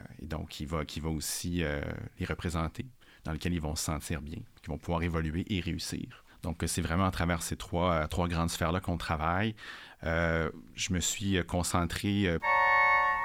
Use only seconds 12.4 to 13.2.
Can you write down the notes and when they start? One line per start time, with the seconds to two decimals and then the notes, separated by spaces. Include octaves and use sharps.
12.43 C#5 D5 F#5 A5 A#5 C#6